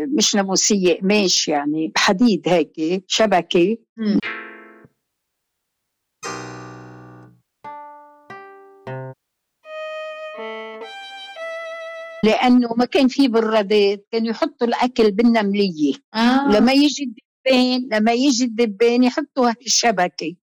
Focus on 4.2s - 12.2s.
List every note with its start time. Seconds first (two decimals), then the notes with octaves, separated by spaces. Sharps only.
4.23 A3 C4 E4 F4 G#4 A#4
6.23 B1 G4 A#4 C6 D#6
7.64 D4
8.30 G4
8.87 C3
9.67 D#5
10.36 A3
10.83 G5
11.40 E5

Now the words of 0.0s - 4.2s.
مش ناموسية قماش يعني بحديد هيك شبكة. مم.